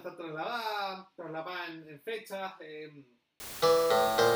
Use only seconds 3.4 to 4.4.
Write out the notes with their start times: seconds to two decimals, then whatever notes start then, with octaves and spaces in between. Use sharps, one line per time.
3.63 E3 D5
3.91 A2
4.18 A#2 C5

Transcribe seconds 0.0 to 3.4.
a estar trasladada, trasladada en, fechas, eh,